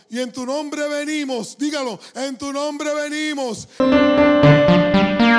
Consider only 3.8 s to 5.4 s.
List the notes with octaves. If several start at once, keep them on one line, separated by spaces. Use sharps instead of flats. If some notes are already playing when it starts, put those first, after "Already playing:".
Already playing: C4 D4
D4
D4
D3 D4
F3
G3
A#3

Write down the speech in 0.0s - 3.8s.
y en tu nombre venimos. Dígalo, en tu nombre venimos,